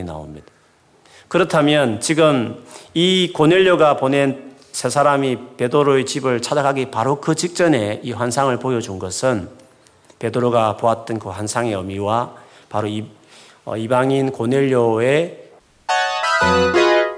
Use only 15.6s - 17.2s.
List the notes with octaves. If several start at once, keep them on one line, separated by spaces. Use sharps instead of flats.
C#5 D#5 F#5 A5
E5 B5 D#6 F6 G6
F2 F#3 B4 A5 D#6 F#6
F4 F#4 G#4 B4 D#5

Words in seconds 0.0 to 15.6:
나옵니다. 그렇다면 지금 이 고넬료가 보낸 세 사람이 베드로의 집을 찾아가기 바로 그 직전에 이 환상을 보여준 것은 베드로가 보았던 그 환상의 의미와 바로 이 어, 이방인 고넬료의